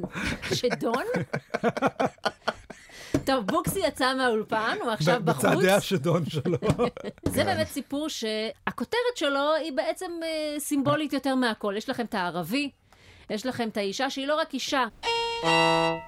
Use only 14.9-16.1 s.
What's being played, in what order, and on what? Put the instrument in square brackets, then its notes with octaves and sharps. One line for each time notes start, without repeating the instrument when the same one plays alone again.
[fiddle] A#4
[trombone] E3 [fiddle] E5 A#5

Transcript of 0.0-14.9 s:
שדון? טוב, בוקסי יצא מהאולפן, הוא עכשיו בחוץ. בצעדי השדון שלו. זה באמת סיפור שהכותרת שלו היא בעצם אה, סימבולית יותר מהכל. יש לכם את הערבי, יש לכם את האישה שהיא לא רק אישה,